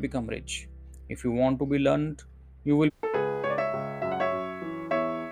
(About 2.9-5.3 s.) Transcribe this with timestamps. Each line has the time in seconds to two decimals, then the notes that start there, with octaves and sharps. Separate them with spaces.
3.03 A4
3.14 C#2 G#4 B4
3.44 C#2 C#5
3.50 D5
3.58 C#5 E5
3.73 C#2
4.02 F#2 E5
4.11 F#5
4.20 C#5 E5
4.32 F#2
4.62 E3
4.91 E2 C#5 E5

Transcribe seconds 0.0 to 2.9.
become rich. If you want to be learned, you will